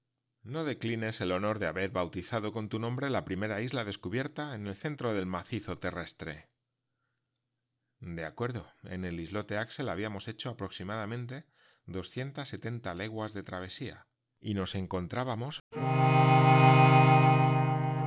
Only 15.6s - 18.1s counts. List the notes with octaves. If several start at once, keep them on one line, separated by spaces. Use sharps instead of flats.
C3 D#3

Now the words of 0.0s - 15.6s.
No declines el honor de haber bautizado con tu nombre la primera isla descubierta en el centro del macizo terrestre. De acuerdo. En el islote Axel habíamos hecho aproximadamente doscientas setenta leguas de travesía, y nos encontrábamos